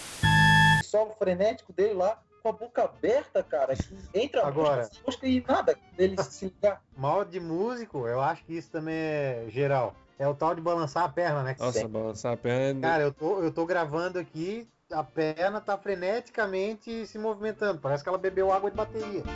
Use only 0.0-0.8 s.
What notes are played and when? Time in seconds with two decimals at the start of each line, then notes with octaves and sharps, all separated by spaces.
0.23 G#1 A5 G#6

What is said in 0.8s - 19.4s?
solo frenético dele lá. com a boca aberta, cara, que entra Agora. a mosca e nada dele se ligar. Mal de músico, eu acho que isso também é geral. É o tal de balançar a perna, né? Nossa, balançar a perna. Cara, eu tô, eu tô gravando aqui, a perna tá freneticamente se movimentando. Parece que ela bebeu água de bateria.